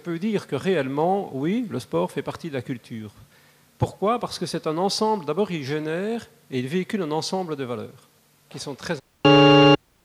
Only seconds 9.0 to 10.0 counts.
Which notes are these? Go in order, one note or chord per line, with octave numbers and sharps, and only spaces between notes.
D3 G#4 C#5 F6